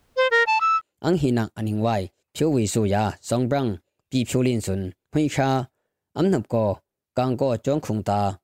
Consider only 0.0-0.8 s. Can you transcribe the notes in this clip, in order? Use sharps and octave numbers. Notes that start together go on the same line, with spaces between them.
C5
A#4
A5
E6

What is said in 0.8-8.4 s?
အန်ဟိနာအနင်းဝိုင်ဖြိုဝေဆိုယာဇောင်ဘရန်ပြီဖြိုလင်းဆွန်ဟွိခါအမ်နပ်ကိုကန်ကိုចောင်းခုံတာ